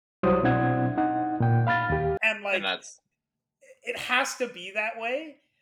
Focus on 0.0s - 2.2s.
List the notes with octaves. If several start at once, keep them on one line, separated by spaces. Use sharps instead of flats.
C2 F#3 G3 E4 C5 D#6
B2 C4 D4 E4 F#5 G#6
D#4 F#5
A#2 G5
F5 B5 F6 A6
D#2 G4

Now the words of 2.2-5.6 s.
and like and that's it has to be that way.